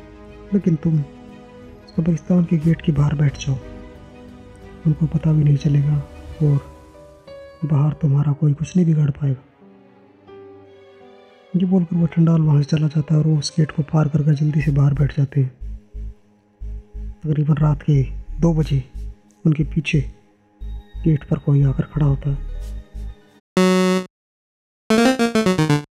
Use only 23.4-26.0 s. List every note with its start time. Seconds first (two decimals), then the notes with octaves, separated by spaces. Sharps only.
23.57 F#3
24.90 A3
24.98 A#3
25.05 C4
25.20 A#3
25.35 A3
25.46 F#3
25.58 D#3
25.69 D3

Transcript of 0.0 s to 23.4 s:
लेकिन तुम कब्रिस्तान के गेट के बाहर बैठ जाओ। उनको पता भी नहीं चलेगा और बाहर तुम्हारा कोई कुछ नहीं बिगाड़ पाएगा। ये बोलकर वो ठंडाल वहाँ से चला जाता है और वो उस गेट को पार कर जल्दी से बाहर बैठ जाते हैं। तकरीबन रात के दो बजे उनके पीछे गेट पर कोई आकर खड़ा होता है।